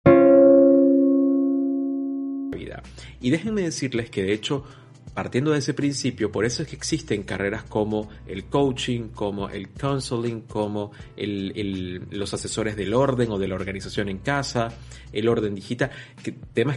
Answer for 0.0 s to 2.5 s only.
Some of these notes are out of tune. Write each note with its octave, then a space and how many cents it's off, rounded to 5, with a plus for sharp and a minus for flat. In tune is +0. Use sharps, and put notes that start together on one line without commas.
C#4 -20 F4 -25 C5 +0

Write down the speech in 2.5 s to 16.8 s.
vida. Y déjenme decirles que de hecho, partiendo de ese principio, por eso es que existen carreras como el coaching, como el counseling, como los asesores del orden o de la organización en casa, el orden digital, temas